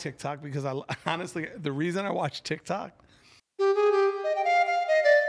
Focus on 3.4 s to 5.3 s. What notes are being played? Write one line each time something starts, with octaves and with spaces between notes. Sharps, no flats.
G4
G#4
G4
D#5
G5
F5
F5
D#5
D5